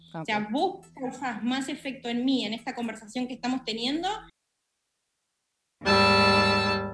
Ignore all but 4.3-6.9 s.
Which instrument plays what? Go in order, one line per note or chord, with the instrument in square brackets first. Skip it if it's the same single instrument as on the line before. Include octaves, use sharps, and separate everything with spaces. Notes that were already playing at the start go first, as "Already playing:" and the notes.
[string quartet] D#2 G#2 G3 A5 E6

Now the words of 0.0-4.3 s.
O sea, vos causás más efecto en mí, en esta conversación que estamos teniendo,